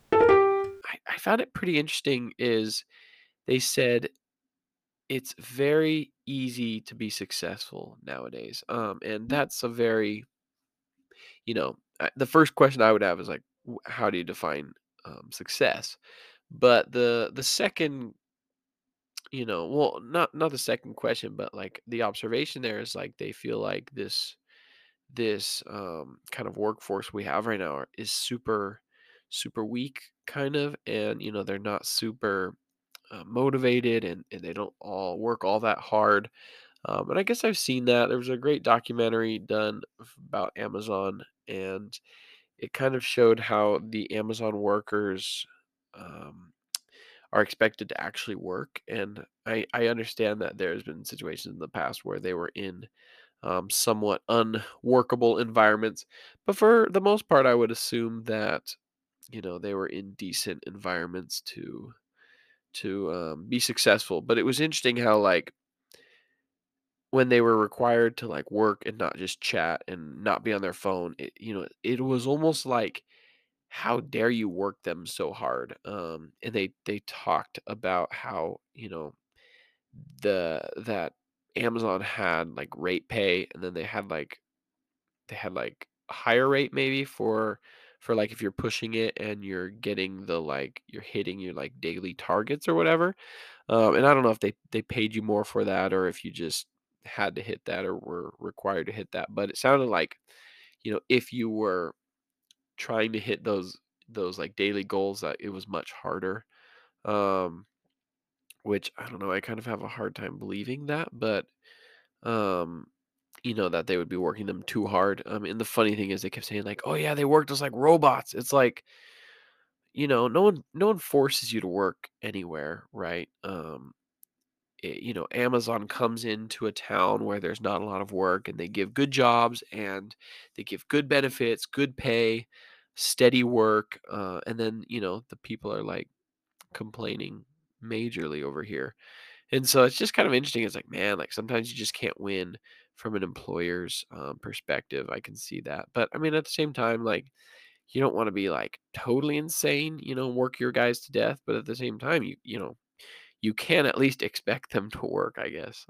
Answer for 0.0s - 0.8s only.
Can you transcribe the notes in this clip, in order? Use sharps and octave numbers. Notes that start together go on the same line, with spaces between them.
A4
A#4
G4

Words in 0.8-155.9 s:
I, I found it pretty interesting, is they said it's very easy to be successful nowadays. Um, and that's a very, you know, the first question I would have is like, how do you define um, success? But the the second you know, well, not not the second question, but like the observation there is like they feel like this this um kind of workforce we have right now is super super weak kind of and you know they're not super uh, motivated and, and they don't all work all that hard um, and i guess i've seen that. There was a great documentary done about amazon and it kind of showed how the amazon workers um, are expected to actually work. And I, I understand that there's been situations in the past where they were in um, somewhat unworkable environments. But for the most part, I would assume that, you know, they were in decent environments to to um, be successful. But it was interesting how like when they were required to like work and not just chat and not be on their phone, it, you know, it was almost like how dare you work them so hard um and they they talked about how you know the that amazon had like rate pay and then they had like they had like higher rate maybe for for like if you're pushing it and you're getting the like you're hitting your like daily targets or whatever um and i don't know if they they paid you more for that or if you just had to hit that or were required to hit that but it sounded like you know if you were trying to hit those those like daily goals that it was much harder um which i don't know i kind of have a hard time believing that but um you know that they would be working them too hard um and the funny thing is they kept saying like oh yeah they worked us like robots. It's like you know no one no one forces you to work anywhere right? Um eh, you know, Amazon comes into a town where there's not a lot of work and they give good jobs and they give good benefits, good pay, steady work. Uh, and then, you know, the people are like complaining majorly over here. And so it's just kind of interesting. It's like, man, like sometimes you just can't win from an employer's um, perspective. I can see that. But I mean, at the same time, like, you don't want to be like totally insane, you know, work your guys to death. But at the same time, you, you know, you can at least expect them to work, I guess.